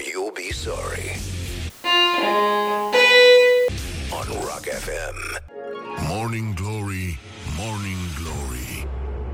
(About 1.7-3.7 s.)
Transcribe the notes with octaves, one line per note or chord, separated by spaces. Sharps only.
F4
G#3
B4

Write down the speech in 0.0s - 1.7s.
you'll be sorry.